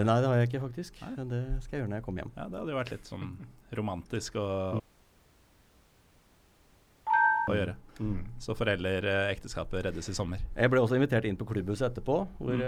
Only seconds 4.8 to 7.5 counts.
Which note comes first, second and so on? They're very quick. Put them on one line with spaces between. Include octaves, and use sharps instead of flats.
A5 A#5 G6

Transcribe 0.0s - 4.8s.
Nei, det har jeg ikke, faktisk. Nei? Det skal jeg gjøre når jeg kommer hjem. Ja, Det hadde jo vært litt sånn romantisk å, mm.